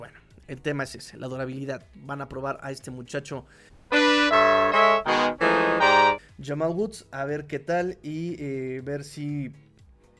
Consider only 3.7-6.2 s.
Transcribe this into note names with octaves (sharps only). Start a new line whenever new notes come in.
D4 B4
G2 A4 C#5 E5
G#3 A4 C#5 E5
B2 D#3 G#3
E3 F3 G#3 A3 C#4 D#4
G#2 G4 D5 G5 A#5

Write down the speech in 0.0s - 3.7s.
bueno, el tema es ese, la durabilidad. Van a probar a este muchacho